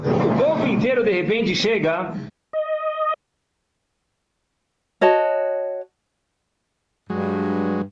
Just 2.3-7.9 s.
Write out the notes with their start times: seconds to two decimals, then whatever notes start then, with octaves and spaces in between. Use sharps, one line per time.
2.53 D#5
5.01 F#4 C#5 D#5 A5
7.10 G2 F#3 G#3